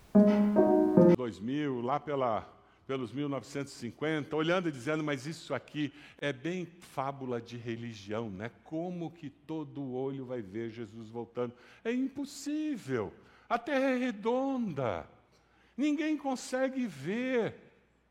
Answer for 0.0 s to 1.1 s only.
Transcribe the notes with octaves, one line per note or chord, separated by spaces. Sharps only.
G#3
D#4 F#4
F3